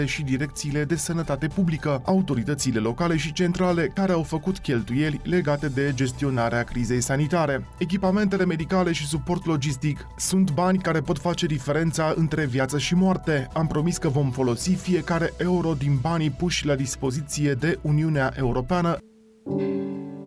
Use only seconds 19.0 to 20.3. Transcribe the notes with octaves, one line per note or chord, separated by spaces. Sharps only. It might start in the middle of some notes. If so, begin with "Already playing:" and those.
Already playing: A3
D3 G3 C#4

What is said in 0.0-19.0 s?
și direcțiile de sănătate publică, autoritățile locale și centrale care au făcut cheltuieli legate de gestionarea crizei sanitare. Echipamentele medicale și suport logistic sunt bani care pot face diferența între viață și moarte. Am promis că vom folosi fiecare euro din banii puși la dispoziție de Uniunea Europeană